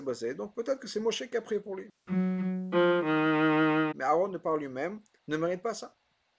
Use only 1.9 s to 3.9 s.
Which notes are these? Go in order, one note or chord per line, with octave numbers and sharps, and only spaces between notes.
F#3
F3
D#3